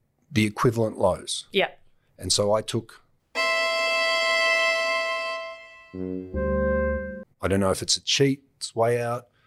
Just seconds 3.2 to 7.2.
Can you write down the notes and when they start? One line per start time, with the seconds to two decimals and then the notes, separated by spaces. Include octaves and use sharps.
3.36 E5 C6
5.94 F#2
6.34 D2 G3 C5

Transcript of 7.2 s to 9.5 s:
I don't know if it's a cheat it's way out,